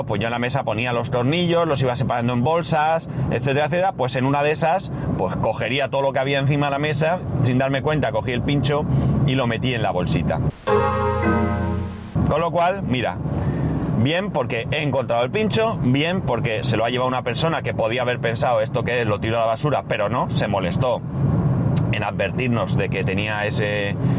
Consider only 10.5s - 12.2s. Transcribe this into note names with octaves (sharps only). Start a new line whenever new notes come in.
F2 A#2 G#3 G#4 A#4 C5 C#6
F#3 A3 E4